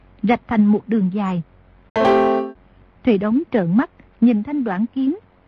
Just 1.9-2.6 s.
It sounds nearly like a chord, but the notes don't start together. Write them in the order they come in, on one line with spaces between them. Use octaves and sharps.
A3 C4 G4